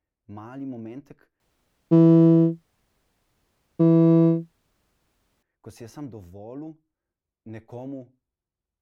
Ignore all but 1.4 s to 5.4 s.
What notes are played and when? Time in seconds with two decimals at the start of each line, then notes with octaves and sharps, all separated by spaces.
1.91 E3
3.80 E3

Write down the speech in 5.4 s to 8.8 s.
ko si jaz sam dovolil nekomu